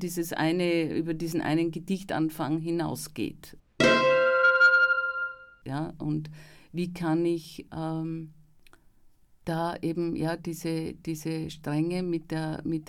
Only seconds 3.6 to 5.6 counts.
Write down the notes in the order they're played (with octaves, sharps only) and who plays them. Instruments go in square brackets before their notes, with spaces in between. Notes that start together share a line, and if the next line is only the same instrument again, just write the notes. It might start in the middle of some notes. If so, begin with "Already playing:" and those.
[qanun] C5 E5 [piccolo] F6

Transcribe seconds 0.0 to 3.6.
dieses eine, über diesen einen Gedichtanfang hinausgeht.